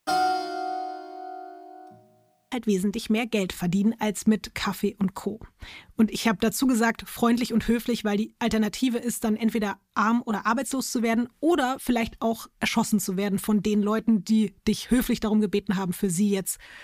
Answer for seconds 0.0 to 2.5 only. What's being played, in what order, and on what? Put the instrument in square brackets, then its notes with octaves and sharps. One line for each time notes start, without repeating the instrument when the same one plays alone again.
[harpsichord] D#4 F4 F#4 F5 F#5